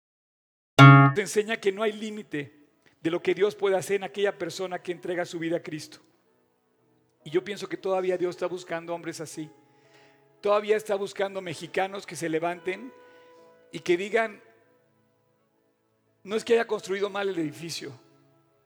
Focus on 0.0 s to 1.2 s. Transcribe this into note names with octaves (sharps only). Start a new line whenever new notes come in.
C#3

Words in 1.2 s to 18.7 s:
enseña que no hay límite de lo que Dios puede hacer en aquella persona que entrega su vida a Cristo. Y yo pienso que todavía Dios está buscando hombres así todavía está buscando mexicanos que se levanten y que digan, no es que haya construido mal el edificio,